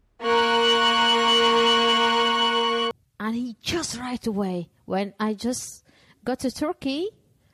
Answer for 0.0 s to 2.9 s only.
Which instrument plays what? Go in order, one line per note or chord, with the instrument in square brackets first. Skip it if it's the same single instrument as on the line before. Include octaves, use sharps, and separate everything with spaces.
[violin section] A#3 A#4 C#6 F#6